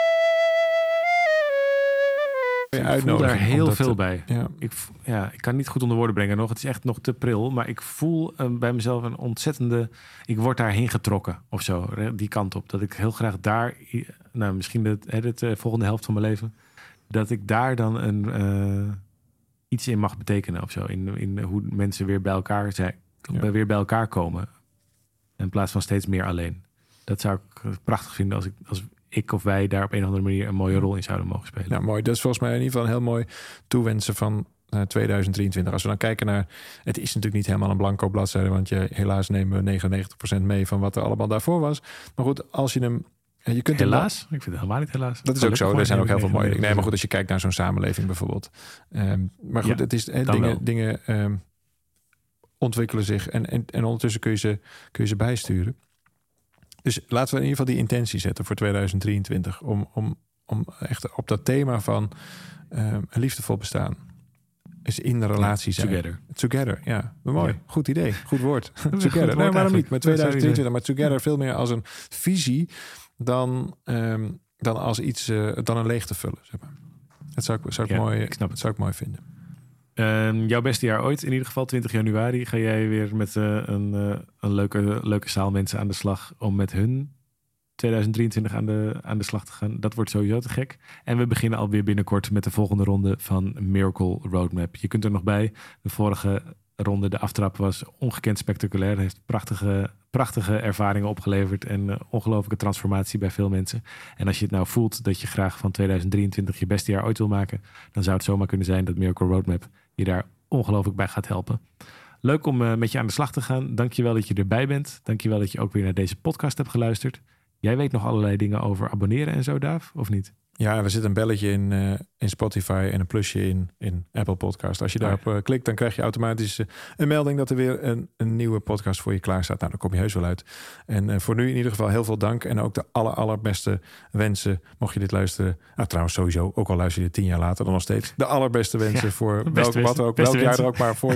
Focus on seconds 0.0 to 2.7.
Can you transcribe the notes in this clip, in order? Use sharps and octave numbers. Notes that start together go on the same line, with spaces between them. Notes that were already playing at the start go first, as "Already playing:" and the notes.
Already playing: E5
F5
D#5
D5
C#5
D5
C#5
C5
B4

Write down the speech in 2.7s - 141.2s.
mooie uitnodiging Ik voel daar heel veel bij. ja, Ik, ja, ik kan niet goed onder woorden brengen nog. Het is echt nog te pril. Maar ik voel eh, bij mezelf een ontzettende... Ik word daarheen getrokken of zo. Die kant op. Dat ik heel graag daar... Nou, misschien de, de, eh, volgende helft van mijn leven... Dat ik daar dan een, eh, iets in mag betekenen of zo. In, in hoe mensen weer bij elkaar zijn. Ja. Weer bij elkaar komen. In plaats van steeds meer alleen. Dat zou ik eh, prachtig vinden als ik, als ik of wij daar op een of andere manier een mooie rol in zouden mogen spelen. Nou, mooi. Dat is volgens mij in ieder geval een heel mooi toewensen van eh, 2023. Als we dan kijken naar... Het is natuurlijk niet helemaal een blanco bladzijde... want je, helaas nemen we 99% mee van wat er allemaal daarvoor was. Maar goed, als je hem... eh, Je kunt Helaas? Ik vind het helemaal niet helaas. Dat is ook zo. Er zijn ook heel veel mooie dingen. Nee, maar goed, goed. als je kijkt naar zo'n samenleving bijvoorbeeld. Ehm, maar goed, Ja, het is, eh, wel. dingen, dingen ehm, ontwikkelen zich en, en, en ondertussen kun je, ze, kun je ze bijsturen. Dus laten we in ieder geval die intentie zetten voor 2023. Om, om, om echt op dat thema van ehm, een liefdevol bestaan. Is in de relatie zijn. Together. Together, ja. Mooi. Ja. Goed idee. Goed woord. goed together. woord nee, waarom eigenlijk. niet? Je 2023. Maar together veel meer als een visie dan, ehm, dan als iets, eh, dan een leeg te vullen. Zeg maar. Dat zou ik, zou ik, Ja, mooi, ik snap dat zou ik mooi vinden. Ehm, jouw beste jaar ooit, in ieder geval 20 januari, ga jij weer met eh, een, eh, een leuke, leuke zaal mensen aan de slag om met hun 2023 aan de, aan de slag te gaan. Dat wordt sowieso te gek. En we beginnen alweer binnenkort met de volgende ronde van Miracle Roadmap. Je kunt er nog bij. De vorige ronde, de aftrap, was ongekend spectaculair. Heeft prachtige, prachtige ervaringen opgeleverd en eh, ongelooflijke transformatie bij veel mensen. En als je het nou voelt dat je graag van 2023 je beste jaar ooit wil maken, dan zou het zomaar kunnen zijn dat Miracle Roadmap je daar ongelooflijk bij gaat helpen. Leuk om eh, met je aan de slag te gaan. Dank je wel dat je erbij bent. Dank je wel dat je ook weer naar deze podcast hebt geluisterd. Jij weet nog allerlei dingen over abonneren en zo, Daaf, of niet? Ja, er zit een belletje in, eh, in Spotify en een plusje in, in Apple Podcast. Als je ja. daarop eh, klikt, dan krijg je automatisch eh, een melding dat er weer een, een nieuwe podcast voor je klaar staat. Nou, dan kom je heus wel uit. En voor nu in ieder geval heel veel dank. En ook de aller, allerbeste wensen, mocht je dit luisteren. Nou, trouwens sowieso, ook al luister je dit tien jaar later, dan nog steeds de allerbeste wensen Ja, voor welk, beste wat ook, Beste welk jaar er ook maar voor